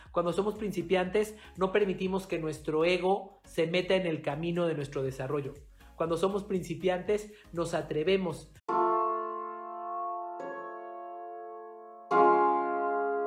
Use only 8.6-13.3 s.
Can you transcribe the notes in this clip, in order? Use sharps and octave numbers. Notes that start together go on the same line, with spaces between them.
A3 F4
C#5
G#3 C#4 F4 F5